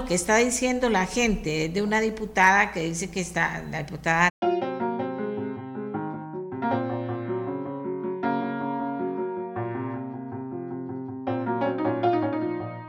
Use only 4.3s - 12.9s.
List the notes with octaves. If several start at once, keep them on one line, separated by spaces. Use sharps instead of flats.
F#3 F4
C3 C4
F#3 A#3
C3 C4
G#3
C3
C3
G#3
D#3
D#3
F#3
C3
A#3
A#2 C4
A#2
A#2
F#3
C#3
C#3
F#3
F#3
C#3 A#3
C#3
C#3
C#3
F#3
F#3
F#3
A#2
C3
C3
C3
C3
F3
C3
C3
C3
A#2 C4
F#3 A#3
C#4
F#3 C4
D#4
A#2 C#4
A#2 F4
D#4
A#2 C#4
D#4
F3
A#2